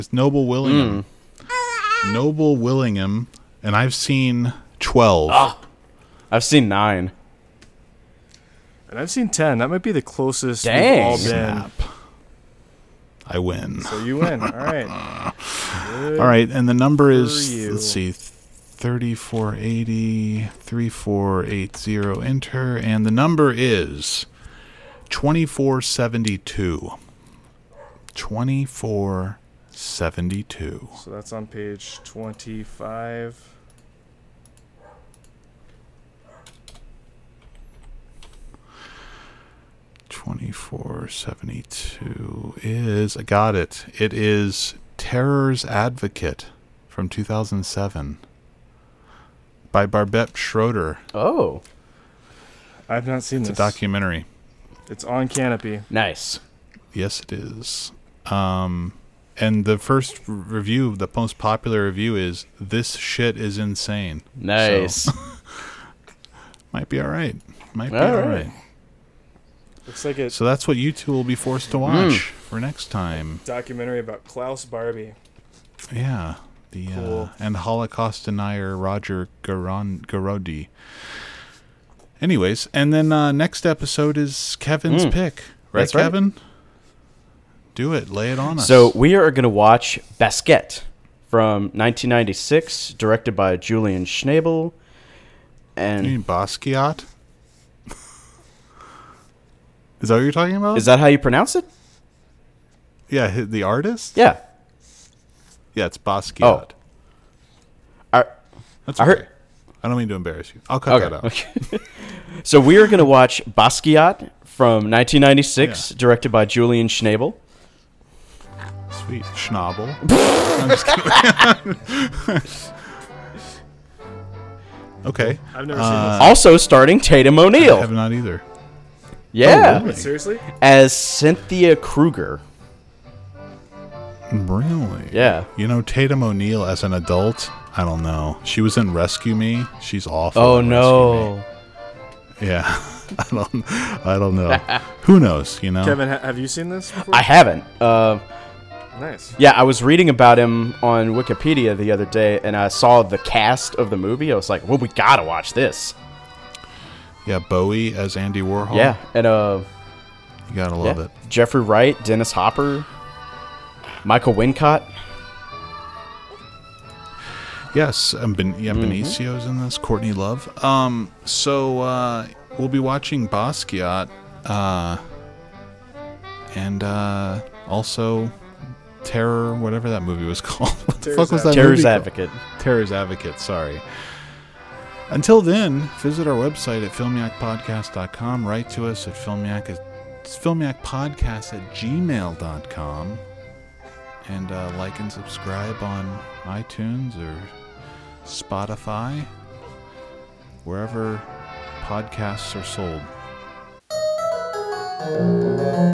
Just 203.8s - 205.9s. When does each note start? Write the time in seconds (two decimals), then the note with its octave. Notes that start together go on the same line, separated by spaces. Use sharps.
203.91 D#5
204.18 E5
204.32 B4
204.53 G#4
204.72 F#4
205.00 D#3
205.15 A#1
205.42 B1
205.58 C#3
205.73 F3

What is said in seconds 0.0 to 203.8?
It's Noble Willingham. Noble Willingham, and I've seen twelve. I've seen nine. And I've seen ten. That might be the closest Dang. we've all been. Snap. I win. So you win. All right. Good. All right, and the number is let's see, 3480 3480 enter and the number is 2472. 2472. So that's on page twenty-five. Twenty-four seventy-two is I got it. It is Terror's Advocate from two thousand seven by Barbet Schroeder. Oh, I've not seen It's a documentary. It's on Kanopy. nice. Yes, it is. Um, and the first review, the most popular review is "This shit is insane." Nice. Might be all right. Might be All all right. right. Looks like a So that's what you two will be forced to watch for next time. documentary about Klaus Barbie. Yeah, the Cool. uh, and Holocaust denier Roger Garon- Garaudy. Anyways, and then uh, next episode is Kevin's Mm. pick, right, That's right. Kevin? Do it. Lay it on us. So we are going to watch Basket from 1996, directed by Julian Schnabel. you And mean Basquiat? Is that what you're talking about? is that how you pronounce it? yeah, the artist? Yeah. Yeah, it's Basquiat. I, That's I okay. heard- I don't mean to embarrass you. I'll cut that out. okay. so we are going to watch Basquiat from 1996, directed by Julian Schnabel. Sweet schnabel. I'm just kidding. okay. I've never Uh, seen this. Also starring Tatum O'Neill. I O'Neal. have not either. Yeah. Oh, really? Seriously? As Cynthia Kruger. Really? Yeah. You know Tatum O'Neal as an adult? I don't know. She was in Rescue Me. She's awful. Oh in no. Me. Yeah. I don't. I don't know. Who knows? You know. Kevin, ha- have you seen this before? I haven't. Uh, nice. yeah, I was reading about him on Wikipedia the other day, and I saw the cast of the movie. I was like, "Well, we gotta watch this." Yeah, Bowie as Andy Warhol. Yeah, and uh, You gotta love yeah. it. Jeffrey Wright, Dennis Hopper, Michael Wincott. Yes, um, ben- yeah, Mm-hmm. Benicio's in this. Courtney Love. Um, so uh, we'll be watching Basquiat, uh, and uh, also Terror, whatever that movie was called. what the Terror's fuck was that Terror's movie called? Advocate. Terror's Advocate. Sorry. Until then, visit our website at filmiacpodcast.com. Write to us at filmiac at filmiacpodcast at gmail.com. And uh, like and subscribe on iTunes or Spotify, wherever podcasts are sold.